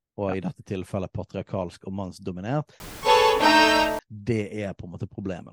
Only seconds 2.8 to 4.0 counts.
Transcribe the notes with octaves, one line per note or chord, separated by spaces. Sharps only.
G#4 A4 B4 C#5 A5 C#6
A3 D4 D#4 A#5 E6 G6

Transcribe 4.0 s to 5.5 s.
Det er på en måte problemet.